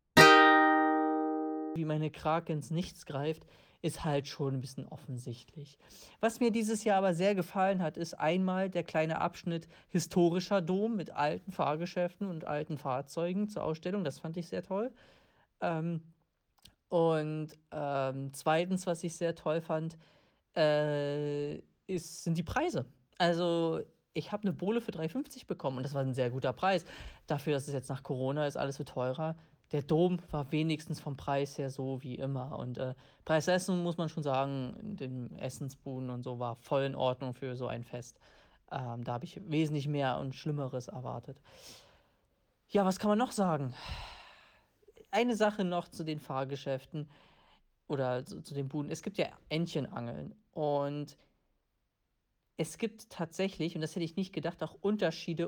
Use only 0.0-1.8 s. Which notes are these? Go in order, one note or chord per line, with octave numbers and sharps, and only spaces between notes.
D#4 G4 A#4 D#5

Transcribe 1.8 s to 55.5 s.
wie meine Krake ins Nichts greift, ist halt schon ein bisschen offensichtlich. Was mir dieses Jahr aber sehr gefallen hat, ist einmal der kleine Abschnitt historischer Dom mit alten Fahrgeschäften und alten Fahrzeugen zur Ausstellung. Das fand ich sehr toll. Ähm, und ähm, zweitens, was ich sehr toll fand, äh, ist, sind die Preise. Also ich habe eine Bohle für 3,50 bekommen und das war ein sehr guter Preis. Dafür, dass es jetzt nach Corona ist, alles so teurer. Der Dom war wenigstens vom Preis her so wie immer. Und äh, Preis-Essen muss man schon sagen, den Essensbuden und so war voll in Ordnung für so ein Fest. Ähm, da habe ich wesentlich mehr und Schlimmeres erwartet. Ja, was kann man noch sagen? Eine Sache noch zu den Fahrgeschäften oder zu, zu den Buden. Es gibt ja Entchenangeln und es gibt tatsächlich, und das hätte ich nicht gedacht, auch Unterschiede